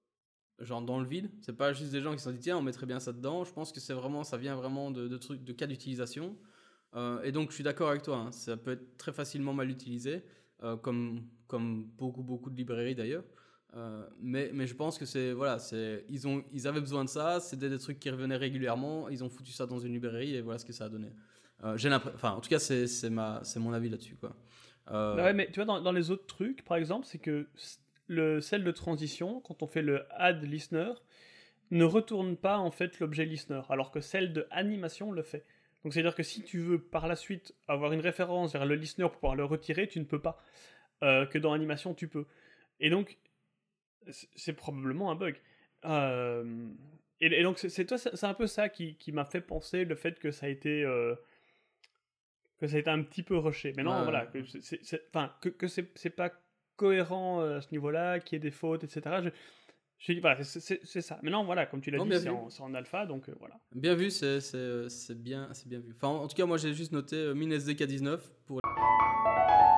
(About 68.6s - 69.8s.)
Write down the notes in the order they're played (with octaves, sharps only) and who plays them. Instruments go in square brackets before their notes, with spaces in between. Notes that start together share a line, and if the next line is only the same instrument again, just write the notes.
[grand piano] C#6
A5
B5
C#6
E5
F#5
G#5
A5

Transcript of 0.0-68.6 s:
genre dans le vide. C'est pas juste des gens qui se sont dit tiens on mettrait bien ça dedans. Je pense que c'est vraiment ça vient vraiment de, de trucs de cas d'utilisation. Et donc je suis d'accord avec toi, hein, ça peut être très facilement mal utilisé, comme comme beaucoup beaucoup de librairies d'ailleurs. Euh, mais, mais je pense que c'est voilà c'est ils ont ils avaient besoin de ça c'était des trucs qui revenaient régulièrement ils ont foutu ça dans une librairie et voilà ce que ça a donné euh, en tout cas c'est c'est ma c'est mon avis là-dessus quoi Euh, ouais, mais tu vois, dans, dans les autres trucs, par exemple, c'est que le cell de transition, quand on fait le add listener, ne retourne pas en fait l'objet listener, alors que celle de animation le fait. Donc c'est-à-dire que si tu veux par la suite avoir une référence vers le listener pour pouvoir le retirer, tu ne peux pas. Euh, que dans animation, tu peux. Et donc, c'est probablement un bug. Euh, et, et donc c'est toi, c'est un peu ça qui, qui m'a fait penser le fait que ça a été euh, que ça a été un petit peu rushé. Mais non, Ouais. voilà, que c'est- enfin que, que c'est pas cohérent euh, à ce niveau-là, qu'il y ait des fautes, etc. Je, je dis voilà, c'est- ça. Maintenant, voilà, comme tu l'as Non, dit, c'est en, alpha, donc euh, voilà. bien vu c'est bien c'est bien vu enfin en tout cas moi j'ai juste noté euh, MinSDK19 pour